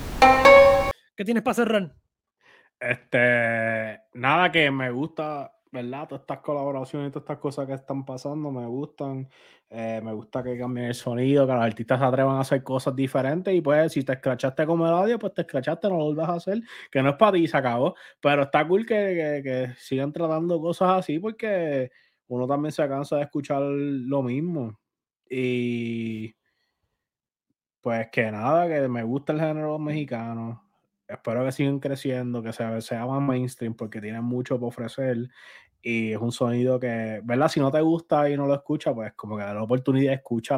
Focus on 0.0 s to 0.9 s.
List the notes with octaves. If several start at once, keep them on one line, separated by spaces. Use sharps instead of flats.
C4
C#5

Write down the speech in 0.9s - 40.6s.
¿Qué tienes para cerrar? Este, nada que me gusta ¿verdad? Todas estas colaboraciones, todas estas cosas que están pasando me gustan. Eh, me gusta que cambien el sonido, que los artistas se atrevan a hacer cosas diferentes. Y pues, si te escrachaste como el audio, pues te escrachaste, no lo vuelvas a hacer. Que no es para ti, se acabó. Pero está cool que, que, sigan tratando cosas así porque uno también se cansa de escuchar lo mismo. Y pues que nada, que me gusta el género mexicano. Espero que sigan creciendo, que se, sea más mainstream porque tienen mucho por ofrecer y es un sonido que, ¿verdad? Si no te gusta y no lo escuchas, pues como que da la oportunidad, escucha